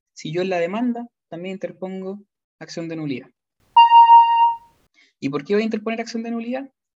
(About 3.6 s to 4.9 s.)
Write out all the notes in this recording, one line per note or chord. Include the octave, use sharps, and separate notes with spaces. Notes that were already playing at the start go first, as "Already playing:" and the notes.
A#5